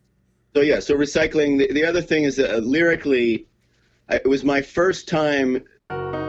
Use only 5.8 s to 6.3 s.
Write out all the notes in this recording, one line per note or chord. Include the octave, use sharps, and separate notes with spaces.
F#1 F#4 A#4
D#4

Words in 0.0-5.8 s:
So yeah, so recycling. The, the other thing is that uh, lyrically, I, it was my first time